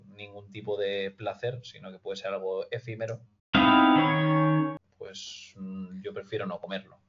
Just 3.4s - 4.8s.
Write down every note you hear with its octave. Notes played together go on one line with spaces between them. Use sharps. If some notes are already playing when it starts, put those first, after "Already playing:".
B3 C4 D#4 E4 F5
D#3 C#4 C#5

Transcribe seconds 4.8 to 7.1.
pues mm, yo prefiero no comerlo.